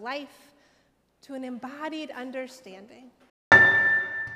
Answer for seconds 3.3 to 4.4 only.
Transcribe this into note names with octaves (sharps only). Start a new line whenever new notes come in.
A6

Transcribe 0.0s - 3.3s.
life to an embodied understanding